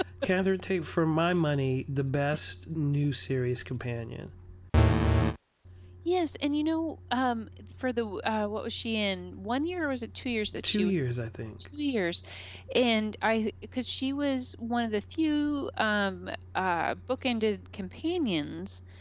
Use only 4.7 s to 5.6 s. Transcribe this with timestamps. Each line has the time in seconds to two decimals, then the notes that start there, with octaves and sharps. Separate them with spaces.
4.74 D#2 A2